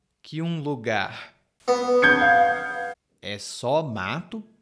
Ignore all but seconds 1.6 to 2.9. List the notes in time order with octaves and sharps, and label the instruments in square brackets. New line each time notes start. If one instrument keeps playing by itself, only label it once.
[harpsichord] B3
[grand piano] G6 G#6 C#7
F5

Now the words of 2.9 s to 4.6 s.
é só mato